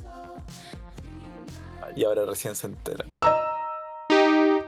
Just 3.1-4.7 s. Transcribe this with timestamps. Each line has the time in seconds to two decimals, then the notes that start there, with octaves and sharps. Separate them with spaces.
3.22 D#5 A#5 E6
4.10 D#4 G4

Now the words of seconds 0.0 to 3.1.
Y ahora recién se entera.